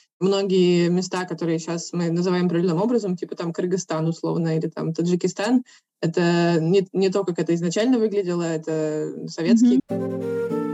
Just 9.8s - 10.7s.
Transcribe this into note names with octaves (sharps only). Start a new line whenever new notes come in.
A2 F3 A3 C4 G4 D5
C5
C5
A#4
E3 A#3 D4 A4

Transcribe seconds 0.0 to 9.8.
многие места, которые сейчас мы называем определенным образом, типа там Кыргызстан условно или там Таджикистан, это не, не то, как это изначально выглядело, это советские Мгм.